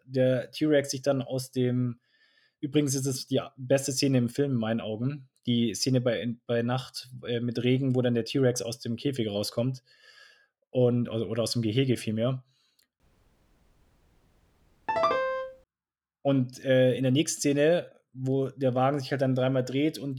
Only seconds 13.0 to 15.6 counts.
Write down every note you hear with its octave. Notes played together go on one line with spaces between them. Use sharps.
A5
E5
D6
C5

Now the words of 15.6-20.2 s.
Und äh, in der nächsten Szene, wo der Wagen sich halt dann dreimal dreht und